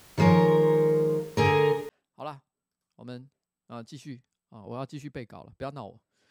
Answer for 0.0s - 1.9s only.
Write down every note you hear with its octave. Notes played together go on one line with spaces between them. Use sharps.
D#3 F3 G#3 A#4 C#5
D3 G#4 A#4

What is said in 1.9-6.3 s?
好了，我们啊继续啊，我要继续背稿了，不要闹我。